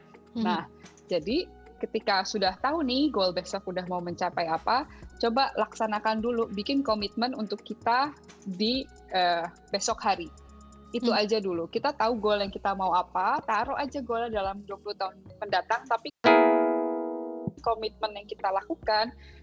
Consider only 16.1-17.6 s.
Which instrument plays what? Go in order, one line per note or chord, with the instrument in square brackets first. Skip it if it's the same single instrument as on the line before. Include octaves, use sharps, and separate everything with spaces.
[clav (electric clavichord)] A#3 B3 E4 G#4 A#4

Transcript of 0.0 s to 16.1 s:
Hmm. Nah, jadi ketika sudah tahu nih goal besok udah mau mencapai apa, coba laksanakan dulu, bikin komitmen untuk kita di uh, besok hari. Itu hmm. aja dulu. Kita tahu goal yang kita mau apa, taruh aja goal dalam 20 tahun mendatang, tapi